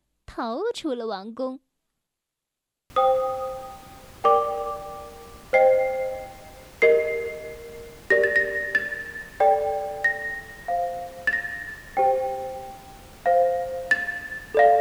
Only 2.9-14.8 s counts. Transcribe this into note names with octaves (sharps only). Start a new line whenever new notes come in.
C5 G5 D#6
A#4 D5 G5 D6
C5 D#5 G5 C7
G4 A#4 D#5 C7
G4 A#4 D5 A#6
A6
A#6
A6
A4 D5 G5
A#6
C5 F5
A6
A#6
G4 C5 G5
C5 F5
A6
A4 D5 F5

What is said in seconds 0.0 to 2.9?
逃出了王宫。